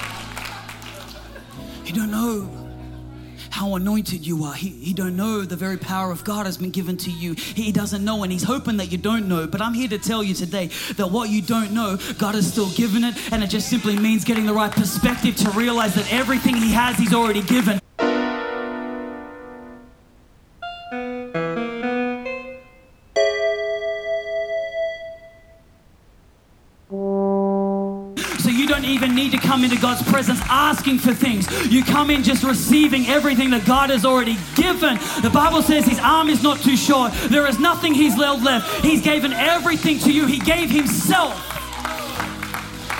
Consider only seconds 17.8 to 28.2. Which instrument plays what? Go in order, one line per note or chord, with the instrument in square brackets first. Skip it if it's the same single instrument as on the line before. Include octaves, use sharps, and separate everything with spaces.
[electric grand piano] B3 D4 F4 A#4 E5
[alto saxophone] F5
B3
E3
A#3
B3
C5
[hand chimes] G#4 C#5 [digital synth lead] E5
[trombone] G3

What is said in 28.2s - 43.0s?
So you don't even need to come into God's presence asking for things. You come in just receiving everything that God has already given. The Bible says his arm is not too short. There is nothing he's left. He's given everything to you. He gave himself.